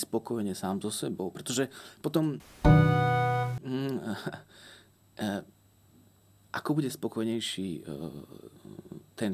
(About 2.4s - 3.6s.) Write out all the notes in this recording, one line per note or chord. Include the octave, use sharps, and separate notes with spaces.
F#2 B2 D#3 B3 D4 F#5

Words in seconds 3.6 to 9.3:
mm, ako bude spokojnejší ten